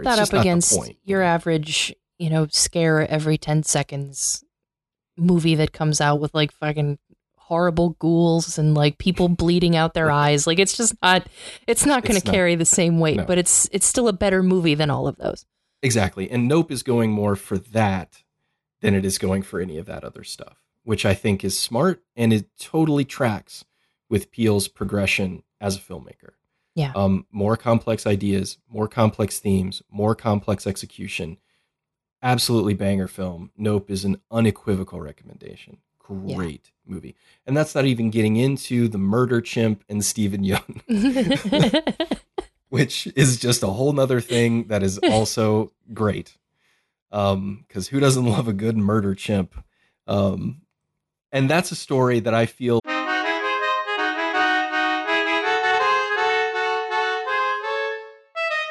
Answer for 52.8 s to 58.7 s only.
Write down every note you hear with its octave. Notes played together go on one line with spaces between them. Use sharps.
C4 D#4
D#4 F#4
E4 G#4
G#4 C5
C5 D#5
G#4
D#4 F#4
E4 G#4
D#4 F#4
D#4 F#4
E4 G#4
E4 G#4
F#4 A4
F#4 A4
A4
G#4 C5
G#4
F#4 A4
F#4 A4
F#4 A4
G#4 C5
A4 C#5
E5
D#5